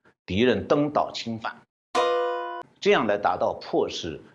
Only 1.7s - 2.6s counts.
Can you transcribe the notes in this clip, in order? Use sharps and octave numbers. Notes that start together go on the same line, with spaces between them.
F4 B4 D#5 D6